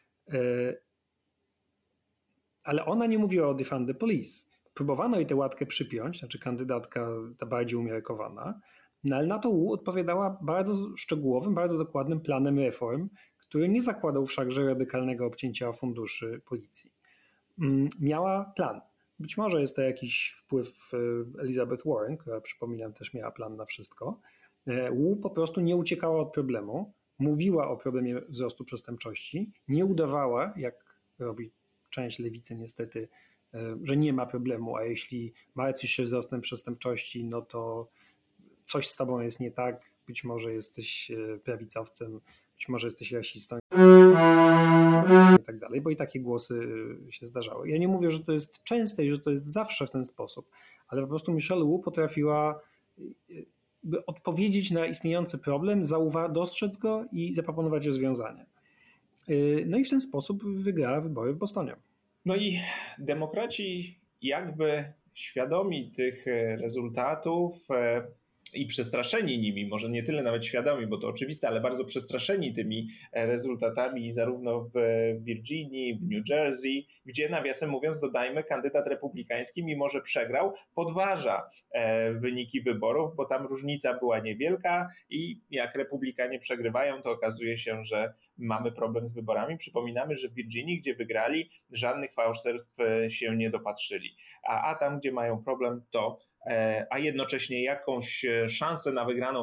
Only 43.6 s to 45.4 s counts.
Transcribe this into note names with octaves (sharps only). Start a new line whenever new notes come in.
F#3
E3
F#3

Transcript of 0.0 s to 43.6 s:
y, ale ona nie mówiła o defund the police. Próbowano jej tę łatkę przypiąć, znaczy kandydatka ta bardziej umiarkowana, no ale na to Wu odpowiadała bardzo szczegółowym, bardzo dokładnym planem reform, który nie zakładał wszakże radykalnego obcięcia funduszy policji. Mm, miała plan. Być może jest to jakiś wpływ e, Elizabeth Warren, która przypominam też miała plan na wszystko. E, Wu po prostu nie uciekała od problemu, mówiła o problemie wzrostu przestępczości, nie udawała, jak robi część lewicy niestety, e, że nie ma problemu, a jeśli martwisz się wzrostem przestępczości, no to coś z tobą jest nie tak, być może jesteś e, prawicowcem, być może jesteś rasistą